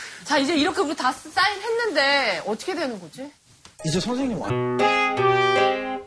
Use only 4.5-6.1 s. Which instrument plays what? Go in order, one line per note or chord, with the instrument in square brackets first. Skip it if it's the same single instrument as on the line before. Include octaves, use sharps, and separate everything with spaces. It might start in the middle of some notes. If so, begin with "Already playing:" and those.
Already playing: [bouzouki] B2
[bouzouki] G#3 C4 [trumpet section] G#4
[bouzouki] B2 [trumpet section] G4
[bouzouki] G#3 C4